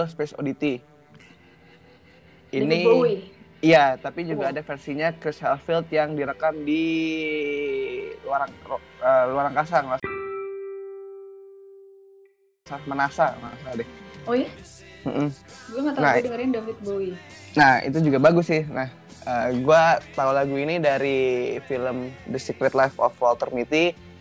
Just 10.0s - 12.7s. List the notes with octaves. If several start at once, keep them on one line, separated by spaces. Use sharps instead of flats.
G4 D6 E6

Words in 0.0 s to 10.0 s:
Space Oddity. Ini, Bowie. iya, tapi juga Oh. ada versinya Chris Hadfield yang direkam di luar eh, luar angkasa, nggak